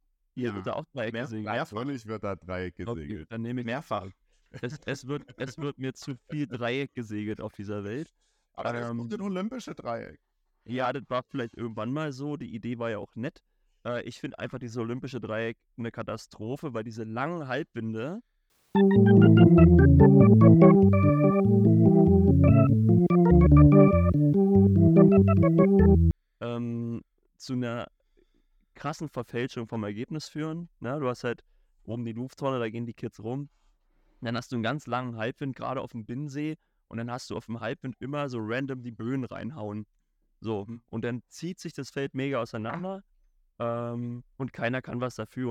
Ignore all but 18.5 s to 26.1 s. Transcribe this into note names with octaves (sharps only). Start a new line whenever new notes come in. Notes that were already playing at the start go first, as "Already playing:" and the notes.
G3 A5
A#5
A2
G5
E3 F5
F3 F5
E2 E5
C#3 G4
G3 A4
A2 D5
E3 C#5
G3 C#5
G2
D5
D3
G3
A2
E3
G3
F2
C#3
D5
A2 E5
A2
F3
F3 D5
A#4
D2
C#5
D3 D5
G3 D5
F2
D3
G3
G2
E3
G3 D5
E5
G2
E5
E3
C#5
G3 C#5
E2 A4